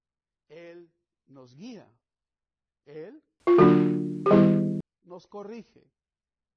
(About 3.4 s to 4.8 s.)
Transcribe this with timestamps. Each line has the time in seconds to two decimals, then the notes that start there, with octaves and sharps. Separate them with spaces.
3.47 F4
3.58 D3 F#3 A#3 D4 F#4
4.26 G4
4.31 D#3 G3 B3 E4 G#4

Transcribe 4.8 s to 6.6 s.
nos corrige.